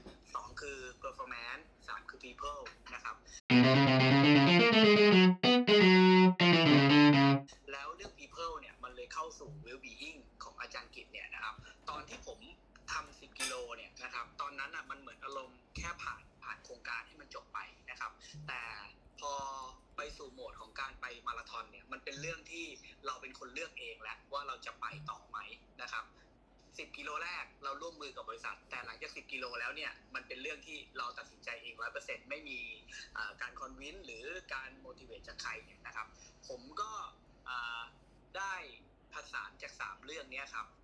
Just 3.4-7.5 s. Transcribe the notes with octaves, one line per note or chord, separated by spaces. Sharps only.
B2
C3
C#3
C3
C3
C#3
D3
C#3
F3
A#3
A3
G#3
G#3
F#3
B3
G#3
F#3
F3
E3
D3
C3
C#3
D3
C#3